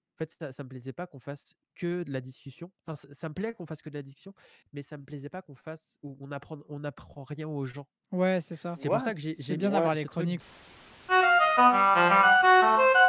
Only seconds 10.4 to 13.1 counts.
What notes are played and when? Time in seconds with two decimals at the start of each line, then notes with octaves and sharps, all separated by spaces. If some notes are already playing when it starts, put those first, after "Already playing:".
11.10 F#4
11.23 F5
11.40 D#5
11.58 B3
11.73 G3
11.95 F3
12.10 G3
12.23 F#5
12.43 F#4
12.62 A3
12.78 C5
12.94 F#5